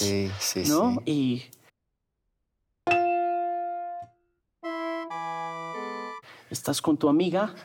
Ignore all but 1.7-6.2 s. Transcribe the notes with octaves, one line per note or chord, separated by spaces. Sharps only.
F4 E7
E4 E5 C6
E3 G#5 B5 D6
G#3 B3 A4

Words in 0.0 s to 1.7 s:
Sí, sí, ¿no? Y